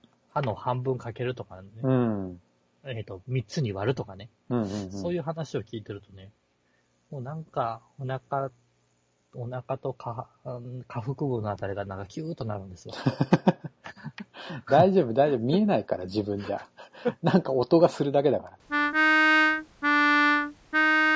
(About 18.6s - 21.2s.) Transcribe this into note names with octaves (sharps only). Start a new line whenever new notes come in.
D4
D#4
D4
D#4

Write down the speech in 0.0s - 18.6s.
歯の半分かけるとかね、うん。えっ、と、三つに割るとかね、うんうんうん。そういう話を聞いてるとね、もうなんか、お腹、お腹と下うん下腹部のあたりがなんかキューッとなるんですよ。大丈夫、大丈夫。見えないから、自分じゃ。なんか音がするだけだから。